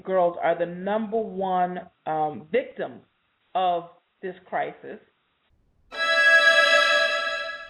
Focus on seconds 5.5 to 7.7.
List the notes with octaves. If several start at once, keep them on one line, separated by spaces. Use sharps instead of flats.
D5 E5 E6 G#6